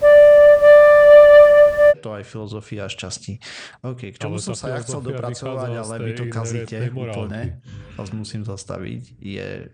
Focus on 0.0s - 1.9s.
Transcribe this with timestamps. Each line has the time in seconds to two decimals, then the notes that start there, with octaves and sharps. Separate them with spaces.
0.02 D5
0.61 D5
1.77 D5